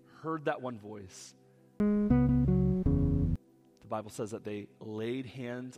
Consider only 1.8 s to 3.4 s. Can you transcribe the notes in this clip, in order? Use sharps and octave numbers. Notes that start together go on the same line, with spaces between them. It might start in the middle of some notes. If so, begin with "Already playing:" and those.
Already playing: G#3
C#2 C#3 B3
B3
F#3
F#1 E2 C#3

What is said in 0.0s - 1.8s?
heard that one voice,